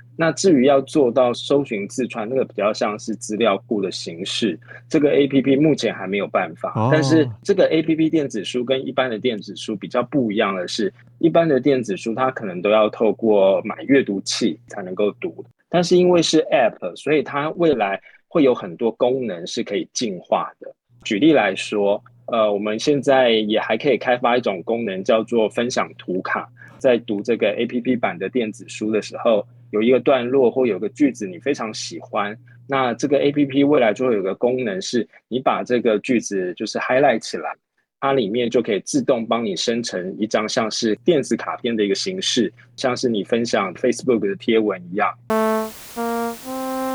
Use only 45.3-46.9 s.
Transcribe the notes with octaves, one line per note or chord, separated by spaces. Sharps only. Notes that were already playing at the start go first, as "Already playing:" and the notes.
Already playing: A3
A#3
C4